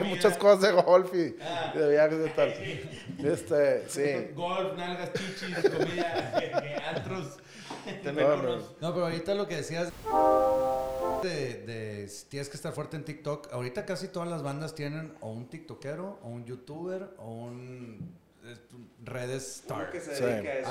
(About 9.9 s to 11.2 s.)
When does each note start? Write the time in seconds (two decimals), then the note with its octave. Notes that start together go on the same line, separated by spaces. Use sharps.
10.06 A4
10.10 C4 D#4 G4
10.56 C3
11.01 C3 F4 A4